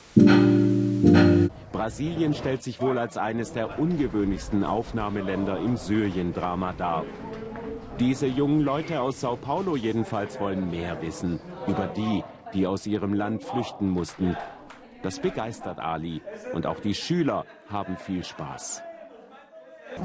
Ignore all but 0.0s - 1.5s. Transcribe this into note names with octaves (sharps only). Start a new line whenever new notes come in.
A#2 G3 D4
G2 F3 A#3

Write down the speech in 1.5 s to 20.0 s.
Brasilien stellt sich wohl als eines der ungewöhnlichsten Aufnahmeländer im Syrien-Drama dar. Diese jungen Leute aus Sao Paulo jedenfalls wollen mehr wissen über die, die aus ihrem Land flüchten mussten. Das begeistert Ali und auch die Schüler haben viel Spaß.